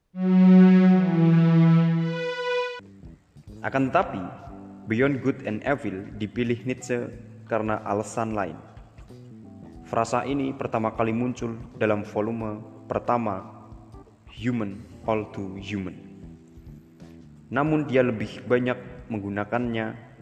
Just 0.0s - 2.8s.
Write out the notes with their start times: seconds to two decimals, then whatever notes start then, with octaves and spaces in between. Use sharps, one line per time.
0.13 F#3
0.91 E3
1.92 B4